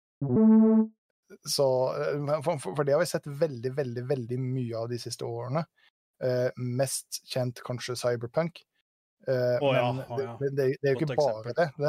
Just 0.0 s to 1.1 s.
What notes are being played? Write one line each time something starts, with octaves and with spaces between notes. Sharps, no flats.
C#3
B2
A3